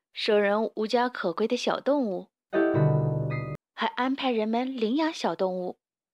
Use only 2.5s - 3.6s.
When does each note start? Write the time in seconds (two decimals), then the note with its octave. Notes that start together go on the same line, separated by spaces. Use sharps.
2.53 E4 G4 A4 C#5 D#5 F#5
2.73 D#1 B2 D3 F#4 B5
3.30 D#6 B6 C7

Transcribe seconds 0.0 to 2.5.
收容无家可归的小动物，